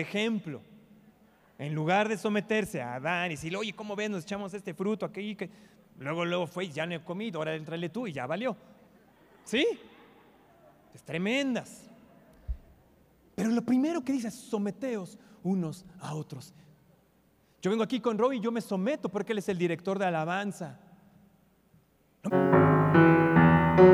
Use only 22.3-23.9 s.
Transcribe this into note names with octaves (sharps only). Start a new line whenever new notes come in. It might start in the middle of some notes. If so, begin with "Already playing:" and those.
Already playing: C#3 F#3
G#1
E3
E2
F#3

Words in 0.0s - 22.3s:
ejemplo. En lugar de someterse a Adán y decirle, oye, ¿cómo ven? Nos echamos este fruto aquí. Luego, luego fue, ya no he comido, ahora entrale tú y ya valió. ¿Sí? Es tremendas. Pero lo primero que dice es someteos unos a otros. Yo vengo aquí con Roy y yo me someto porque él es el director de alabanza. No